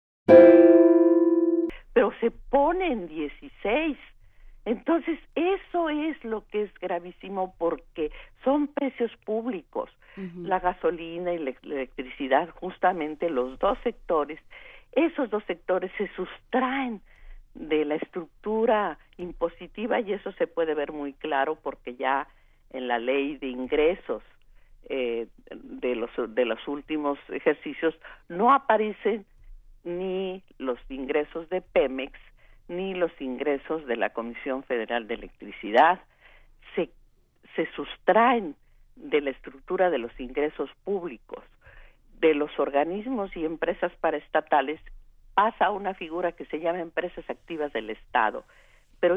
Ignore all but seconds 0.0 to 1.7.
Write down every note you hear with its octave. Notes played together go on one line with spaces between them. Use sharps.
A#3 E4 F4 C5 E5 G5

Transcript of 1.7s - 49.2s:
pero se pone en dieciséis. Entonces, eso es lo que es gravísimo porque son precios públicos. La gasolina y la electricidad, justamente los dos sectores, esos dos sectores se sustraen de la estructura impositiva y eso se puede ver muy claro porque ya en la ley de ingresos eh, de los de los últimos ejercicios no aparecen ni los ingresos de Pemex ni los ingresos de la Comisión Federal de Electricidad. Se se sustraen de la estructura de los ingresos públicos de los organismos y empresas paraestatales pasa a una figura que se llama empresas activas del Estado. Pero